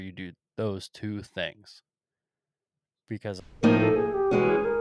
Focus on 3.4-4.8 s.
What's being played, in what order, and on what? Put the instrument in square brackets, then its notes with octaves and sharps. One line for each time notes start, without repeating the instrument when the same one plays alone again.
[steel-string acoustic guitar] A2 F3 A#3 D#4 [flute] A#4
[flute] A4
G#4
G4
[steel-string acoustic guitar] E3 G#3 C#4 [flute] F#4
[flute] G#4
A#4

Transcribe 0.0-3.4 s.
you do those two things. Because